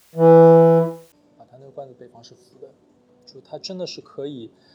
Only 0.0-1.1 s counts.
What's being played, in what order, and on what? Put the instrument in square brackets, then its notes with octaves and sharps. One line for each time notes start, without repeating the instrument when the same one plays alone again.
[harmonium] E3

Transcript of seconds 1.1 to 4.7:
老谭那个罐子北方是服的，就它真的是可以